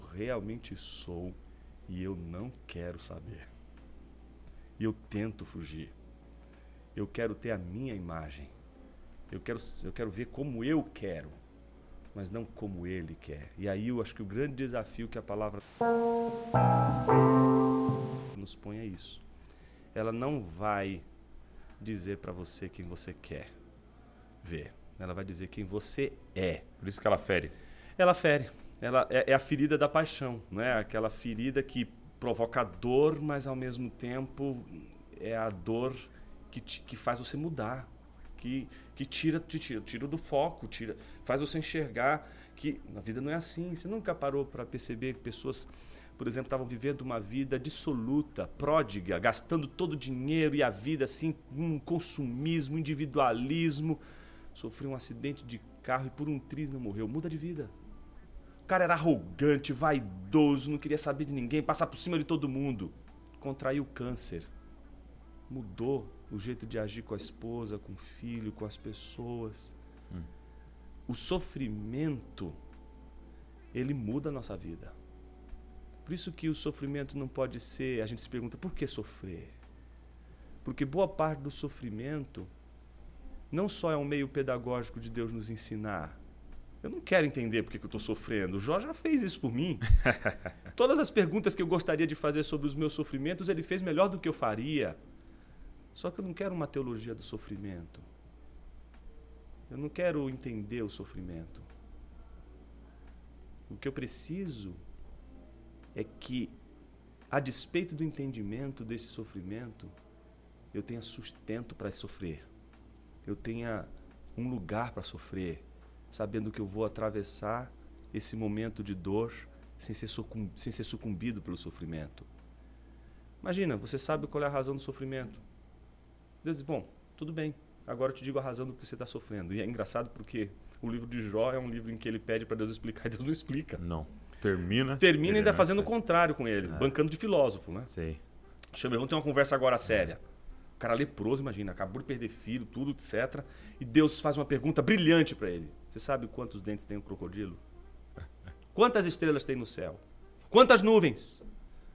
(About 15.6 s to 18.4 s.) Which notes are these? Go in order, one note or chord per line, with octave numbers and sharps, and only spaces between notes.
A#3
B1 E5 G5 G#5
C3 C4 E4 G4 A4 B4